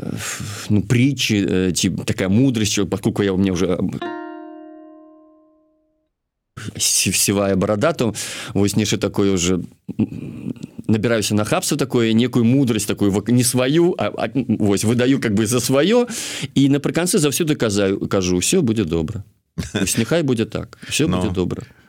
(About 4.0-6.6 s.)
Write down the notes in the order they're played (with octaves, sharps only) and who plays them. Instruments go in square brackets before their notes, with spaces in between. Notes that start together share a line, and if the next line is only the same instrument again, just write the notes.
[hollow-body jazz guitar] D#4 F4